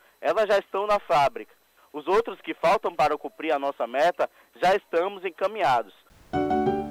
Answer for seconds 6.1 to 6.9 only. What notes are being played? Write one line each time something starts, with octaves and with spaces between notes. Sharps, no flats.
D3 F#4 F#5
D2 F#4 F#5
D3 G4 G5